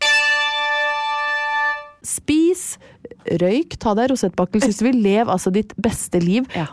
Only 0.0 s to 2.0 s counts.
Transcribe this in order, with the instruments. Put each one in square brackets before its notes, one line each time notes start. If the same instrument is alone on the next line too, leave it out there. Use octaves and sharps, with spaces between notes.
[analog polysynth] D5 A5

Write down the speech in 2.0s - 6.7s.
Spis, røyk, ta deg rosettbakkel hvis du vil. Lev altså ditt beste liv Ja.